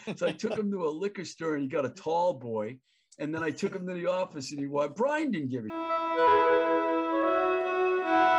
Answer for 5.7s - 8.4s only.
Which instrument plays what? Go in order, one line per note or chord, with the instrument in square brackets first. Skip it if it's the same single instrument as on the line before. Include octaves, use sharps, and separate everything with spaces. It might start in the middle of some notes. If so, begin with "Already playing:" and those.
Already playing: [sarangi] E4
[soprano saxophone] E5
B4
G#4
B4
C#5
[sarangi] F#4 [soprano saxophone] E5
[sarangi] F#4
[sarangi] E4 [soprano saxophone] F#5